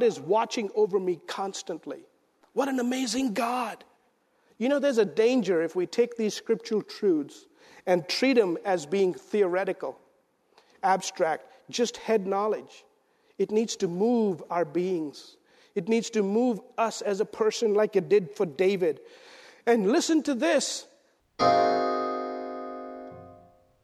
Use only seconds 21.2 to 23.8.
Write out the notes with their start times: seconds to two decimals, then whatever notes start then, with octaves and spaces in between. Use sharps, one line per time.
21.39 C4 D#4 F4 F#4 G#4 A#4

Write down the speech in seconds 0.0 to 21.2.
is watching over me constantly. What an amazing God. You know, there's a danger if we take these scriptural truths and treat them as being theoretical, abstract, just head knowledge. It needs to move our beings. It needs to move us as a person like it did for David. And listen to this.